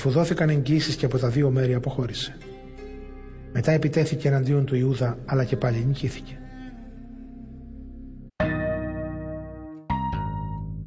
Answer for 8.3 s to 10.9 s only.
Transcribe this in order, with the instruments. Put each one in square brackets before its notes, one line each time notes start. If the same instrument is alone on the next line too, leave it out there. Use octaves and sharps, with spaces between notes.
[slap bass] B1 G2 A#2 [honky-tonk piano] D#3 D#5 A6
[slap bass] C2 [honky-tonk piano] A#5
[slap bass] G#1 F#2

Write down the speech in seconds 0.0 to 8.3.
αφού δόθηκαν εγγύσεις και από τα δύο μέρη αποχώρησε. Μετά επιτέθηκε εναντίον του Ιούδα αλλά και πάλι νικήθηκε.